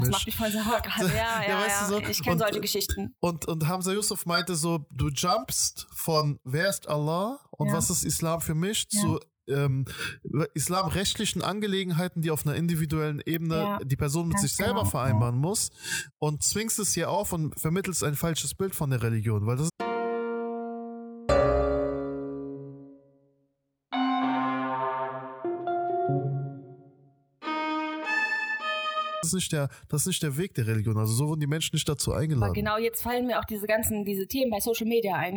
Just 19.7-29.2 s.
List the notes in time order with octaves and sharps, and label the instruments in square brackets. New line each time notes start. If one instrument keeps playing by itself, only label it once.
[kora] A#3 F4
[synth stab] C2 D5 [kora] C#3 B4
[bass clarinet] C4 [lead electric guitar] F#5
[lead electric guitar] C3
[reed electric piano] F4
F5
F#4
C#3
[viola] D#4
A5
D#5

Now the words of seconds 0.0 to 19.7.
Oh, das macht mich voll gerade. Ja, ja, ja, weißt du so? ich kenne solche Geschichten. Und, und Hamza Yusuf meinte so, du jumpst von wer ist Allah und was ist Islam für mich zu ähm, islamrechtlichen Angelegenheiten, die auf einer individuellen Ebene ja, die Person mit sich selber genau, vereinbaren ja. muss und zwingst es hier auf und vermittelst ein falsches Bild von der Religion, weil das